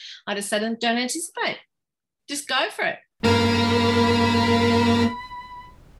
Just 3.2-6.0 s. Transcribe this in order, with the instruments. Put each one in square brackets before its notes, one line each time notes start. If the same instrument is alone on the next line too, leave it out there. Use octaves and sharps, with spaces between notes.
[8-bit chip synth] G2 A#4 [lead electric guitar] A#3 [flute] B5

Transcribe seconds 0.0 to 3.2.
I just say don't anticipate. Just go for it.